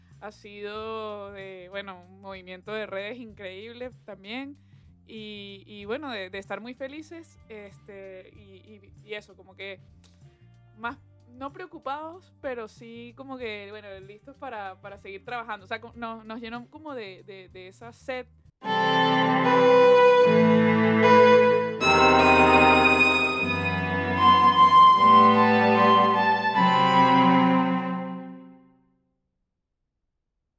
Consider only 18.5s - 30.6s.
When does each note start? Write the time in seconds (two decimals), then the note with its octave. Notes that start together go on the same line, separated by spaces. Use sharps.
18.65 C3 E3 G3 C4 A4
19.44 B4
20.23 A2 E3 A3
21.02 B4
21.81 E2 C3 D#3 E6
22.20 D#6
23.39 F#2 E3 B3
24.18 C6
24.57 C6
24.97 A2 G3 B3 C6
25.36 A5
25.76 C6
26.15 A5
26.55 C3 F#3 C4 B5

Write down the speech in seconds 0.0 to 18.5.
Ha sido de, bueno, un movimiento de redes increíble también. Y, y bueno, de, de, estar muy felices este, y, y eso, como que más no preocupados, pero sí como que, bueno, listos para, para seguir trabajando. O sea, nos, nos llenó como de, de, esa sed